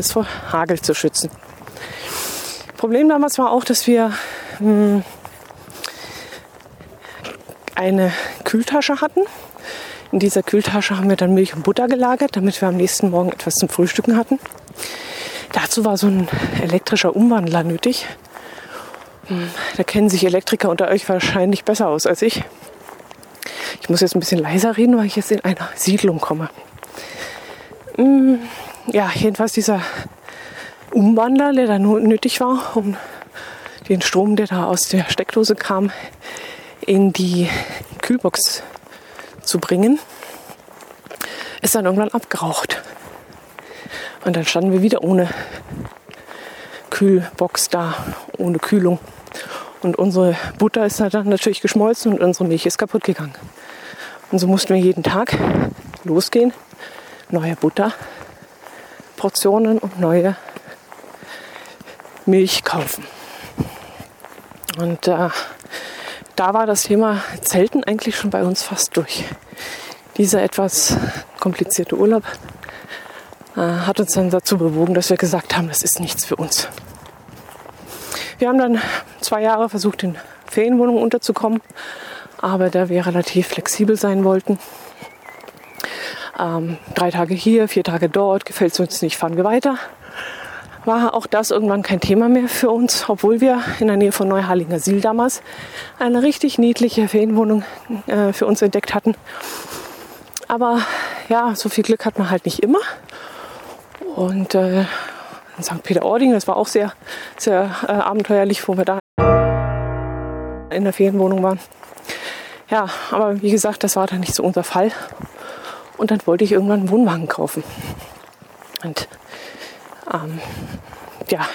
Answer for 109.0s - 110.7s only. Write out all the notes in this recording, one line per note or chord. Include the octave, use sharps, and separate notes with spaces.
B1 A#4 E5 D6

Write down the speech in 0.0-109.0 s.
es vor Hagel zu schützen. Problem damals war auch, dass wir mh, hm, eine Kühltasche hatten in dieser Kühltasche haben wir dann Milch und Butter gelagert, damit wir am nächsten Morgen etwas zum Frühstücken hatten. Dazu war so ein elektrischer Umwandler nötig. Hm, da kennen sich Elektriker unter euch wahrscheinlich besser aus als ich. Ich muss jetzt ein bisschen leiser reden, weil ich jetzt in einer Siedlung komme. Hm, ja, jedenfalls dieser Umwandler, der da nötig war, um den Strom, der da aus der Steckdose kam, in die Kühlbox zu bringen, ist dann irgendwann abgeraucht. Und dann standen wir wieder ohne Kühlbox da, ohne Kühlung. Und unsere Butter ist dann natürlich geschmolzen und unsere Milch ist kaputt gegangen. Und so mussten wir jeden Tag losgehen, neue Butterportionen und neue Milch kaufen. Und äh, da war das Thema Zelten eigentlich schon bei uns fast durch. dieser etwas komplizierte Urlaub äh, hat uns dann dazu bewogen, dass wir gesagt haben, das ist nichts für uns. Wir haben dann zwei Jahre versucht, in Ferienwohnungen unterzukommen, aber da wir relativ flexibel sein wollten, ähm, drei Tage hier, vier Tage dort, gefällt es uns nicht, fahren wir weiter. War auch das irgendwann kein Thema mehr für uns, obwohl wir in der Nähe von Neuharlinger Siel damals eine richtig niedliche Ferienwohnung äh, für uns entdeckt hatten. Aber ja, so viel Glück hat man halt nicht immer. Und äh, in St. Peter-Ording, das war auch sehr, sehr äh, abenteuerlich, wo wir da